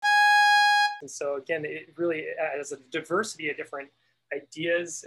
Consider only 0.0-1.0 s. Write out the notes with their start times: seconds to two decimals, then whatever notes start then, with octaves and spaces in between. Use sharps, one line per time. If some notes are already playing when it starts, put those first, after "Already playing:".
0.04 G#5